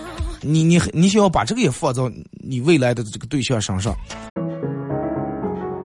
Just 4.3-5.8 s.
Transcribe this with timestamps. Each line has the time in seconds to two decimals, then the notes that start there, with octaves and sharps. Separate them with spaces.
4.36 E3 C#5
4.63 C#3
4.90 C#2 D#4
5.02 E4
5.16 C#2
5.42 F#2 G#4
5.60 F#4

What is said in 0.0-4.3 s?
你你你想要把这个也放到你未来的这个对象身上，